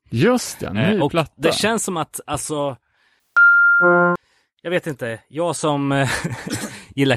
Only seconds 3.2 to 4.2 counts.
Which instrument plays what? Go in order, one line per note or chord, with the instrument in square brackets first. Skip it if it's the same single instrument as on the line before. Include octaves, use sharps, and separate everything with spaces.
[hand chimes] F6
[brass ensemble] F3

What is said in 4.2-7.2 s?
jag vet inte, jag som eh, gillar